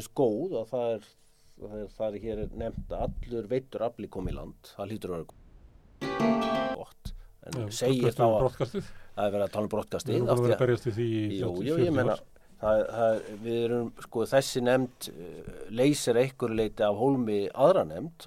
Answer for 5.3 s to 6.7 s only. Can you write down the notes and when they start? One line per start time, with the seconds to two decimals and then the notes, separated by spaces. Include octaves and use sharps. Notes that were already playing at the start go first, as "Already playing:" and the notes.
6.01 C#4 G4 B4
6.20 A3 A#3 G4
6.41 E5 G5 G#5 C#6
6.55 C4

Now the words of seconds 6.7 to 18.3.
gott en ja, segir þá að það er verið að tala um brottkastið Við erum verið að berjast í því jú, jú, ég menna það, það, við erum, sko þessi nefnd uh, leysir einhverju leiti af hólmi aðra nefnd,